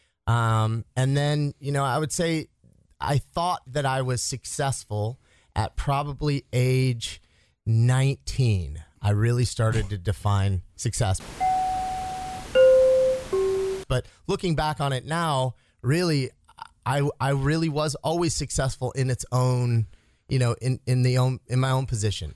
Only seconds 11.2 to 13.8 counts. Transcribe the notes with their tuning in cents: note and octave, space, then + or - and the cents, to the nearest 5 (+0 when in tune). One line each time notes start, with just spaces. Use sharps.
F#5 +20
C5 -10
G4 -40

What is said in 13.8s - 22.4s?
But looking back on it now, really, I, I really was always successful in its own, you know, in, in the own, in my own position.